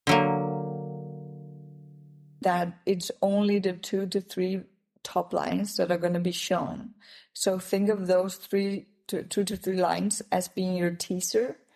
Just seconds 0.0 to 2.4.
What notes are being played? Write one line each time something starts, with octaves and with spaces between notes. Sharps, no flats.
D3 F#3 A#3